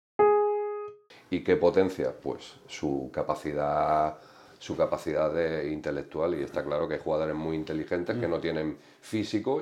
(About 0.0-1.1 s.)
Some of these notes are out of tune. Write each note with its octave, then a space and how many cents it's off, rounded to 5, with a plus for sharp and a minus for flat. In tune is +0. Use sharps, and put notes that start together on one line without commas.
G#4 +0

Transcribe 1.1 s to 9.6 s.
y que potencia pues su capacidad su capacidad de intelectual y está claro que hay jugadores muy inteligentes que mm. no tienen físico